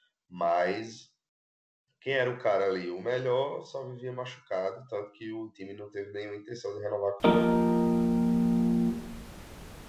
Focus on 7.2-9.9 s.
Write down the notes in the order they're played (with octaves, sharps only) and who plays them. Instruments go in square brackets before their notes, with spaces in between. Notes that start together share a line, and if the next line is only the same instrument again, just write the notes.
[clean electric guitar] F3 A#3 F4 G4 A#4 D#5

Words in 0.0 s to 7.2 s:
mas quem era o cara ali? O melhor só vivia machucado, tanto que o time não teve nenhuma intenção de renovar